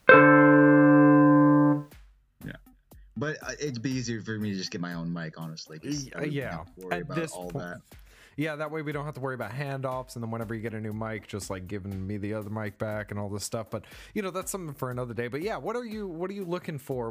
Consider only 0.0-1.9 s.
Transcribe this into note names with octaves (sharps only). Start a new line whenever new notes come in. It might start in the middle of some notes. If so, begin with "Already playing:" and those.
D3 A4 C5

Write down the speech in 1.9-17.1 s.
yeah. But uh, it'd be easier for me to just get my own mic, honestly. 'cause I Y- yeah, at this all point- that. Yeah, that way we don't have to worry about handoffs, and then whenever you get a new mic, just like giving me the other mic back and all this stuff. But you know, that's something for another day. But yeah, what are you what are you looking for?